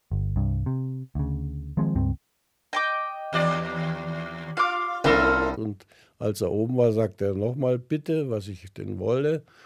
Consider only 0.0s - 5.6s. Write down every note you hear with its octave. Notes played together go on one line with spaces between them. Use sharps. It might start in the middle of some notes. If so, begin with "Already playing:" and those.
G1
C2 G2
C3
D2 C#3
D#3 F3 G#3 C4
C#2 G2 C4
D#5 G5 D6
D#2 G4 D5
F4 F5 D6
C2 C#4 E4 F4 A4 A#4